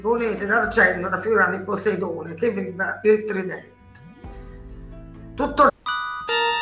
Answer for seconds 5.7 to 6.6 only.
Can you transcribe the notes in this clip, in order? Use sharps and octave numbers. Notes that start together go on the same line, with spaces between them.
B5 D6 D#6 F#6
A#4 A5 A#5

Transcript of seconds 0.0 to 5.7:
monete d'argento raffigurava il Poseidone che vibra il tridente. Tutto